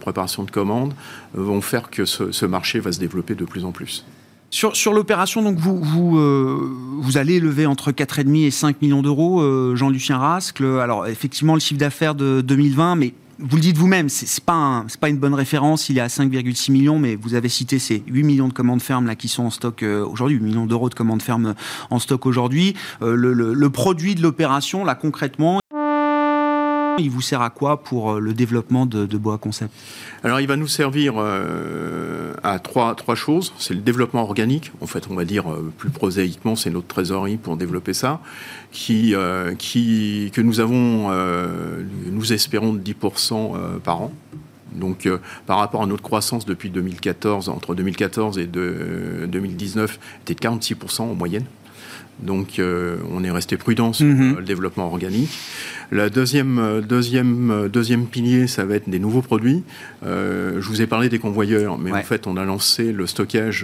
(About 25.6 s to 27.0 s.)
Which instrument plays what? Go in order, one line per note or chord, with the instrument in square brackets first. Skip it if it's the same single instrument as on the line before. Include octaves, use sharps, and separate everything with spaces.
[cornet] D4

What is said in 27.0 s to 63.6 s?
il vous sert à quoi pour le développement de, de Boa Concept? Alors il va nous servir à trois, choses. C'est le développement organique, en fait on va dire plus prosaïquement, c'est notre trésorerie pour développer ça, qui, que nous avons, nous espérons, de 10% par an. Donc, euh, par rapport à notre croissance depuis 2014, entre 2014 et 2019, était de 46% en moyenne. Donc, euh, on est resté prudent sur mhm. le développement organique. La deuxième, euh, deuxième, euh, deuxième pilier, ça va être des nouveaux produits. Euh, je vous ai parlé des convoyeurs, mais en fait, on a lancé le stockage